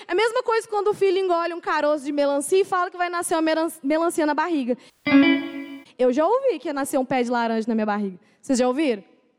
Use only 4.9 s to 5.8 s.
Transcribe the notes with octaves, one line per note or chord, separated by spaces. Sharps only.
D4
C#4
E4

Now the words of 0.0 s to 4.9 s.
É a mesma coisa quando o filho engole um caroço de melancia e fala que vai nascer uma melancia na barriga.